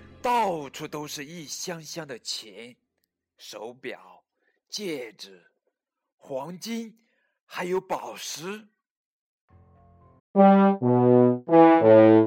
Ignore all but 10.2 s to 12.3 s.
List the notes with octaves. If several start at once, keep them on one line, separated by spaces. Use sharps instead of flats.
G3
B2
E3
A2